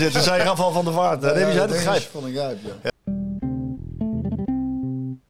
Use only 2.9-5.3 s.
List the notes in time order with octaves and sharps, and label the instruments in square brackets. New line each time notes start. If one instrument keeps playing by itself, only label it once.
[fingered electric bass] E1 G3
D2 C3 C4
E1
A3
E2 C3
G3
A3
G3
C2 C4
C3